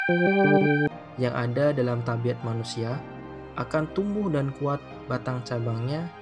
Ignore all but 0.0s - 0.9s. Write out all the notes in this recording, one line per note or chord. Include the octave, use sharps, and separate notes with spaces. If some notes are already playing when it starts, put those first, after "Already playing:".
Already playing: G5
F3
G3
D3
D3